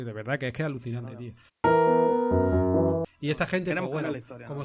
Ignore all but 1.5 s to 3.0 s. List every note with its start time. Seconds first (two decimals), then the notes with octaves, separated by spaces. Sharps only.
1.64 E3 A#4
1.86 B3
2.08 B3
2.31 F#2
2.52 F#2
2.74 E3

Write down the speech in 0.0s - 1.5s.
De verdad que es que es alucinante, No, tío.